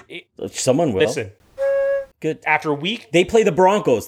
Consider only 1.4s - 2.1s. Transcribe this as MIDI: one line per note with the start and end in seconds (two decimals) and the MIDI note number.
1.58 1.97 73